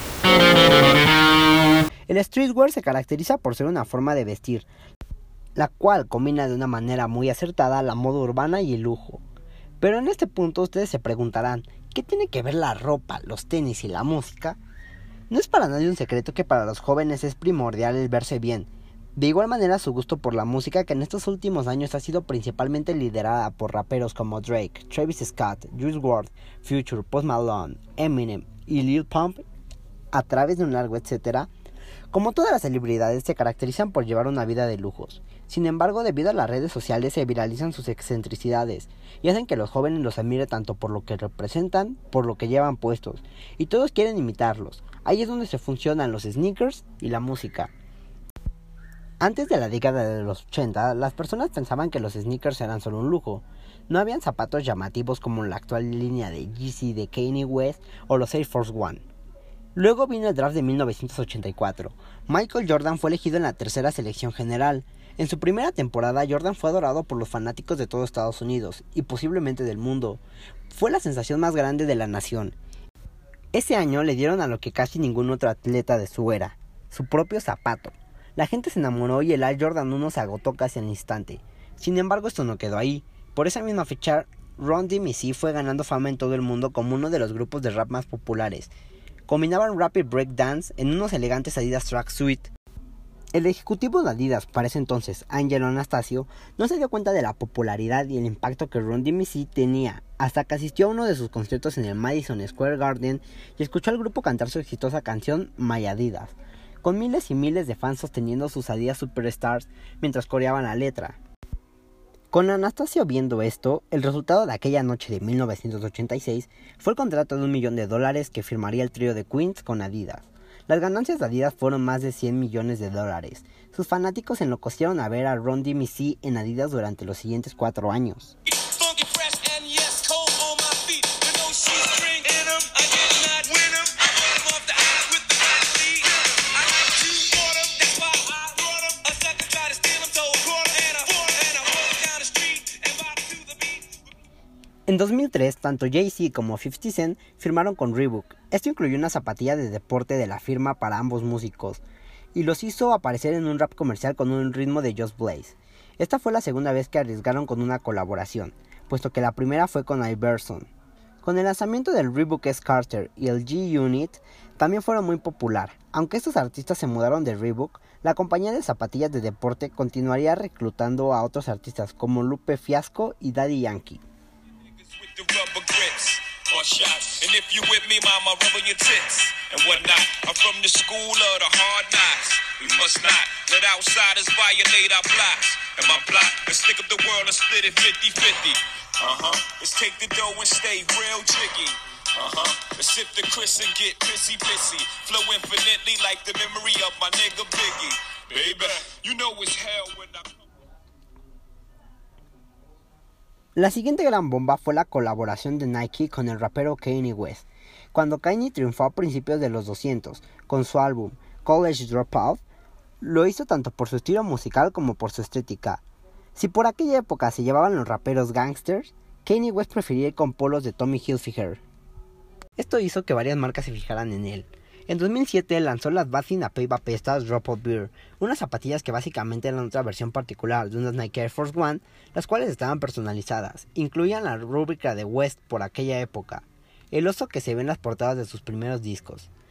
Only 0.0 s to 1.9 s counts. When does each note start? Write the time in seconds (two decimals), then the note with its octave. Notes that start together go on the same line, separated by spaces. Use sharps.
0.24 F#3 A#3 D4 F4 G#4 C5
0.40 F3
0.56 E3
0.71 D3
0.82 C#3
0.94 D3
1.06 D#3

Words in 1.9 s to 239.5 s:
El streetwear se caracteriza por ser una forma de vestir, la cual combina de una manera muy acertada la moda urbana y el lujo. Pero en este punto ustedes se preguntarán, ¿qué tiene que ver la ropa, los tenis y la música? No es para nadie un secreto que para los jóvenes es primordial el verse bien, de igual manera su gusto por la música que en estos últimos años ha sido principalmente liderada por raperos como Drake, Travis Scott, Juice WRLD, Future, Post Malone, Eminem y Lil Pump a través de un largo etcétera, como todas las celebridades se caracterizan por llevar una vida de lujos. Sin embargo, debido a las redes sociales se viralizan sus excentricidades y hacen que los jóvenes los admiren tanto por lo que representan, por lo que llevan puestos, y todos quieren imitarlos. Ahí es donde se funcionan los sneakers y la música. Antes de la década de los 80, las personas pensaban que los sneakers eran solo un lujo. No habían zapatos llamativos como la actual línea de Yeezy de Kanye West o los Air Force One. Luego vino el draft de 1984. Michael Jordan fue elegido en la tercera selección general. En su primera temporada, Jordan fue adorado por los fanáticos de todo Estados Unidos y posiblemente del mundo. Fue la sensación más grande de la nación. Ese año le dieron a lo que casi ningún otro atleta de su era, su propio zapato. La gente se enamoró y el Air Jordan 1 se agotó casi al instante. Sin embargo, esto no quedó ahí. Por esa misma fecha, Ron DMC fue ganando fama en todo el mundo como uno de los grupos de rap más populares. Combinaban rap y breakdance en unos elegantes Adidas Track Suite. El ejecutivo de Adidas para ese entonces, Angelo Anastasio, no se dio cuenta de la popularidad y el impacto que Ron DMC tenía, hasta que asistió a uno de sus conciertos en el Madison Square Garden y escuchó al grupo cantar su exitosa canción My Adidas con miles y miles de fans sosteniendo sus Adidas Superstars mientras coreaban la letra. Con Anastasio viendo esto, el resultado de aquella noche de 1986 fue el contrato de un millón de dólares que firmaría el trío de Queens con Adidas. Las ganancias de Adidas fueron más de 100 millones de dólares. Sus fanáticos enloquecieron a ver a Ron DMC en Adidas durante los siguientes cuatro años. En 2003, tanto Jay-Z como 50 Cent firmaron con Reebok. Esto incluyó una zapatilla de deporte de la firma para ambos músicos y los hizo aparecer en un rap comercial con un ritmo de Just Blaze. Esta fue la segunda vez que arriesgaron con una colaboración, puesto que la primera fue con Iverson. Con el lanzamiento del Reebok S Carter y el G-Unit también fueron muy popular. Aunque estos artistas se mudaron de Reebok, la compañía de zapatillas de deporte continuaría reclutando a otros artistas como Lupe Fiasco y Daddy Yankee. Shots. And if you with me, mama, rubber your tits and whatnot. I'm from the school of the hard knocks. We must not let outsiders violate our blocks. And my block, let's stick up the world and split it 50 50. Uh huh. Let's take the dough and stay real jiggy. Uh huh. Let's sip the Chris and get pissy pissy. Flow infinitely like the memory of my nigga Biggie. Baby, you know it's hell when I. La siguiente gran bomba fue la colaboración de Nike con el rapero Kanye West. Cuando Kanye triunfó a principios de los 200 con su álbum College Dropout, lo hizo tanto por su estilo musical como por su estética. Si por aquella época se llevaban los raperos gangsters, Kanye West prefería ir con polos de Tommy Hilfiger. Esto hizo que varias marcas se fijaran en él. En 2007 lanzó las Bathing Apeiba Pestas Drop of Beer, unas zapatillas que básicamente eran otra versión particular de unas Nike Air Force One, las cuales estaban personalizadas. Incluían la rúbrica de West por aquella época, el oso que se ve en las portadas de sus primeros discos.